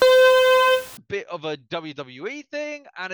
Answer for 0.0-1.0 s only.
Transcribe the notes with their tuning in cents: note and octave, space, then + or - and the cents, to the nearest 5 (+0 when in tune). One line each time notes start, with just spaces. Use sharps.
C5 -30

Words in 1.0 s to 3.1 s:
bit of a WWE thing and